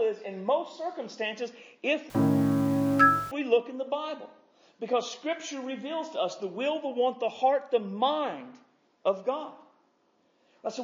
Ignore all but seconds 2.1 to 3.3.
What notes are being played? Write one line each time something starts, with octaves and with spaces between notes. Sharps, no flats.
A2 D#3 C#4
E6 G#6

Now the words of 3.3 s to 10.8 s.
we look in the Bible. Because scripture reveals to us the will, the want, the heart, the mind of God. So